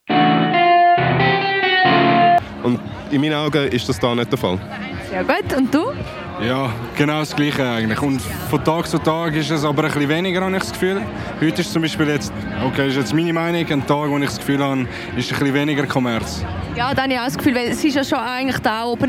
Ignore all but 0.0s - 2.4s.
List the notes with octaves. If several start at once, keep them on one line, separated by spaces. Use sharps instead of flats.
C#3 E3 A3 D4 F#4
F4
E2 C3 F#4
G4
G4
F#4
C#3 F3 A3 F4